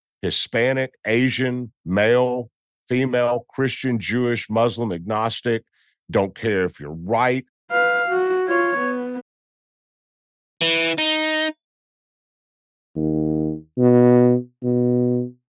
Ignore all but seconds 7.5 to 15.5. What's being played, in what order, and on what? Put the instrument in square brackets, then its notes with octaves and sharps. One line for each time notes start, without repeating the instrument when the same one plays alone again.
[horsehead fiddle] B4 F5
F#4
F4 C#5
B3
[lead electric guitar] E3
D#4
[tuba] D#2
B2
B2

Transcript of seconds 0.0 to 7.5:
Hispanic, Asian, male, female, Christian, Jewish, Muslim, agnostic. Don't care if you're right,